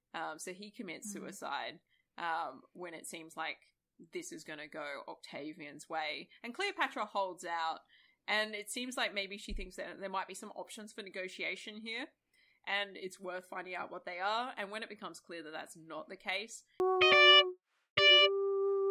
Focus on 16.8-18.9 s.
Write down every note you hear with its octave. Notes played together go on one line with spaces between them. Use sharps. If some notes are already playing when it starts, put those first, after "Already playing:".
Already playing: F#4
D#5
D5
G4 D5
F#4
G4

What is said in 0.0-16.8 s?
Um, so he commits Mm-hmm. suicide um, when it seems like this is going to go Octavian's way, and Cleopatra holds out. And it seems like maybe she thinks that there might be some options for negotiation here, and it's worth finding out what they are. And when it becomes clear that that's not the case,